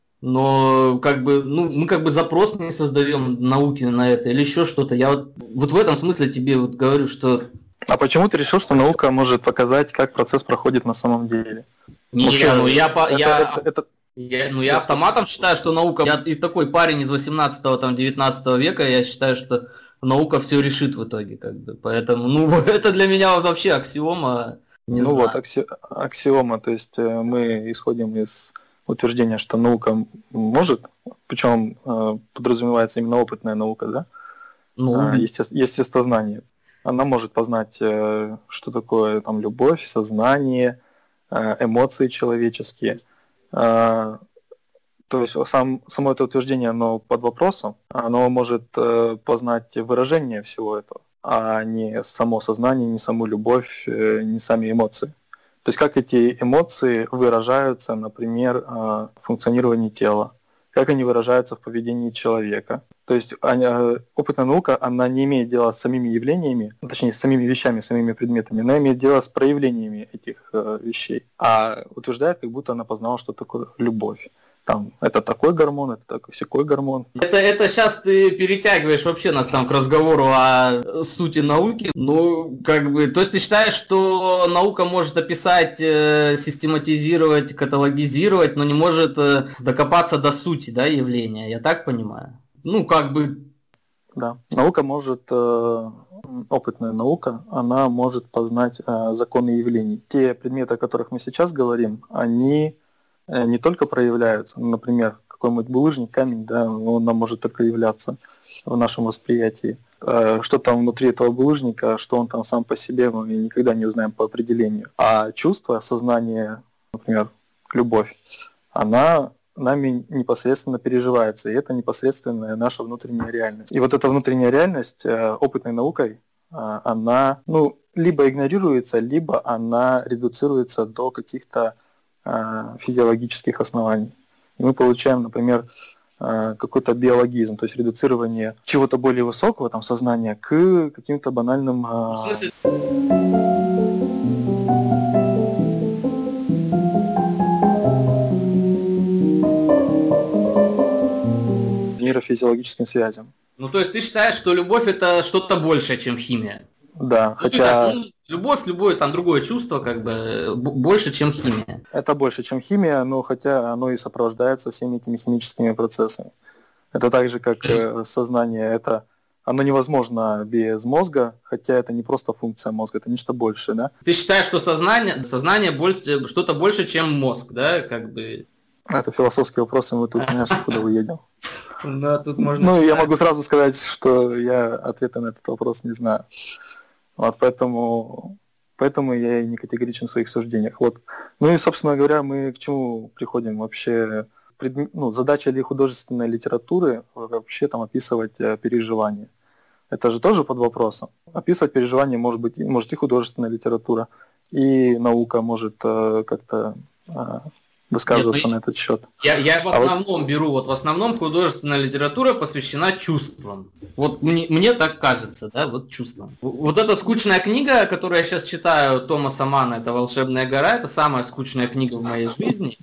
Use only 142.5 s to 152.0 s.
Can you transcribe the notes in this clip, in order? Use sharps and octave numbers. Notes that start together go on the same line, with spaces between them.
D3 C5
C#4
F#3 E5
A3 F5
F#3
A3
C4
B2
G3
B2 F#5
B2 F5
G3 E5
A3
E3
A3
C4
C4
E3
F3 F5
G#3 F5
F3 G5
F3 G#5
G#3 G5
D#5
C3 E5
C3 D#5
F#3
F#3
F#3
F#3
D#3
D#3 D#5
C#4 D5
C#5
D#3
D#3 D5
G#3 D#5
C#5
G#3 D5
C4 D5
C4
A#2
G3
G3